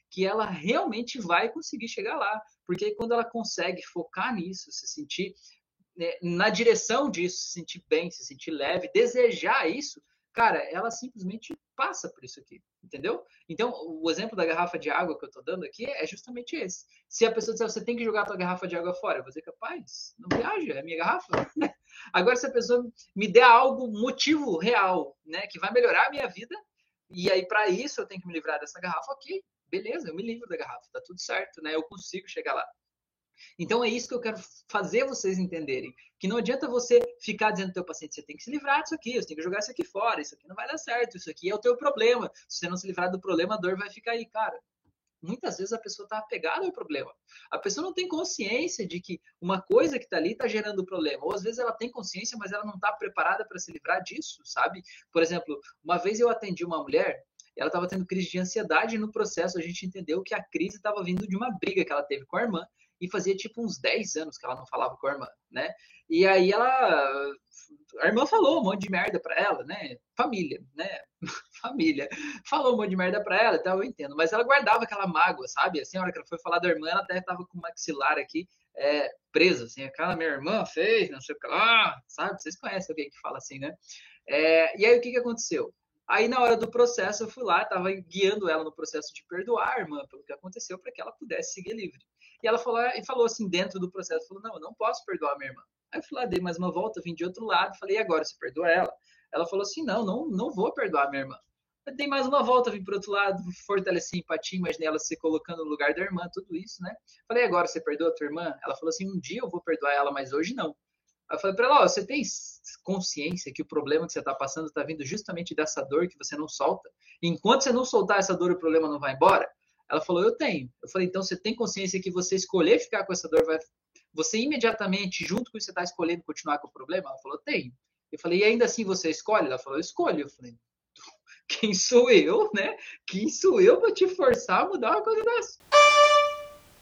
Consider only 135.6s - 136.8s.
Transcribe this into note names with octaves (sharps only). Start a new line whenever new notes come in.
D5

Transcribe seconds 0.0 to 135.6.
Que ela realmente vai conseguir chegar lá. Porque quando ela consegue focar nisso, se sentir né, na direção disso, se sentir bem, se sentir leve, desejar isso, cara, ela simplesmente passa por isso aqui, entendeu? Então, o exemplo da garrafa de água que eu tô dando aqui é justamente esse. Se a pessoa disser, você tem que jogar a tua garrafa de água fora, eu vou dizer, capaz, não viaja, é minha garrafa. Agora, se a pessoa me der algo, motivo real, né, que vai melhorar a minha vida, e aí para isso eu tenho que me livrar dessa garrafa, ok, beleza, eu me livro da garrafa, tá tudo certo, né, eu consigo chegar lá. Então é isso que eu quero fazer vocês entenderem. Que não adianta você ficar dizendo ao teu paciente, você tem que se livrar disso aqui, você tem que jogar isso aqui fora, isso aqui não vai dar certo, isso aqui é o teu problema. Se você não se livrar do problema, a dor vai ficar aí, cara. Muitas vezes a pessoa está apegada ao problema. A pessoa não tem consciência de que uma coisa que está ali está gerando problema. Ou às vezes ela tem consciência, mas ela não está preparada para se livrar disso, sabe? Por exemplo, uma vez eu atendi uma mulher ela estava tendo crise de ansiedade e no processo a gente entendeu que a crise estava vindo de uma briga que ela teve com a irmã e fazia tipo uns 10 anos que ela não falava com a irmã, né? E aí ela a irmã falou um monte de merda para ela, né? Família, né? Família. Falou um monte de merda para ela, então eu entendo. Mas ela guardava aquela mágoa, sabe? Assim, a hora que ela foi falar da irmã, ela até tava com o maxilar aqui é, preso, assim. Aquela minha irmã fez, não sei o que lá, sabe? Vocês conhecem alguém que fala assim, né? É, e aí o que, que aconteceu? Aí, na hora do processo, eu fui lá, estava guiando ela no processo de perdoar a irmã pelo que aconteceu, para que ela pudesse seguir livre. E ela falou, e falou assim, dentro do processo, falou, não, eu não posso perdoar minha irmã. Aí eu fui lá, dei mais uma volta, vim de outro lado, falei, e agora, você perdoa ela? Ela falou assim, não, não, não vou perdoar minha irmã. Eu dei mais uma volta, vim para outro lado, fortaleci a empatia, imaginei ela se colocando no lugar da irmã, tudo isso, né? Falei, agora, você perdoa a tua irmã? Ela falou assim, um dia eu vou perdoar ela, mas hoje não. Aí eu falei para ela, você tem consciência que o problema que você está passando está vindo justamente dessa dor que você não solta? enquanto você não soltar essa dor, o problema não vai embora? Ela falou, eu tenho. Eu falei, então você tem consciência que você escolher ficar com essa dor vai. Você imediatamente, junto com isso, você está escolhendo continuar com o problema? Ela falou, tenho. Eu falei, e ainda assim você escolhe? Ela falou, eu escolho. Eu falei, quem sou eu, né? Quem sou eu para te forçar a mudar uma coisa dessa?